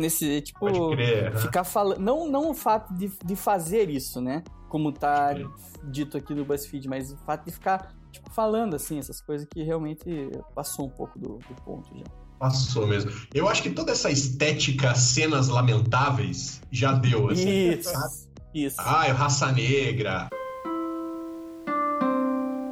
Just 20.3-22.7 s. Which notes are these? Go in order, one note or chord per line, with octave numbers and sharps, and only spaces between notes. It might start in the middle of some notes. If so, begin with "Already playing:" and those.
C5
E4
D4
C4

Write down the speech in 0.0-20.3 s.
Nesse, tipo, Pode crer. né? ficar falando. Não, não o fato de, de fazer isso, né? como tá dito aqui no BuzzFeed, mas o fato de ficar tipo, falando assim, essas coisas que realmente passou um pouco do, do ponto já. Passou mesmo. Eu acho que toda essa estética cenas lamentáveis já deu, assim. Isso. Isso. Ai, o Raça Negra.